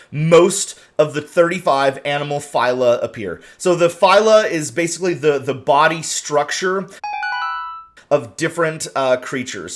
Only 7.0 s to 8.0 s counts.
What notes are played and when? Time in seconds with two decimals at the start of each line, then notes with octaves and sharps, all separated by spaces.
7.04 G#5
7.13 G5
7.23 F#6
7.32 B5
7.42 E6